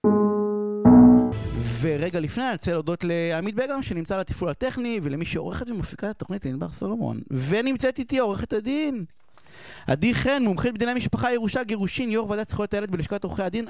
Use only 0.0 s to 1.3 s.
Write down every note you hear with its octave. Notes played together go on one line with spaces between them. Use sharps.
G#3
B1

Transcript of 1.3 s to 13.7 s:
ורגע לפני אני רוצה להודות לעמית בגם שנמצא על התפעול הטכני ולמי שעורכת ומפיקה את התוכנית לענבר סולומון ונמצאת איתי עורכת הדין עדי חן, מומחית בדיני משפחה, ירושה, גירושין, יו"ר ועדת זכויות הילד בלשכת עורכי הדין.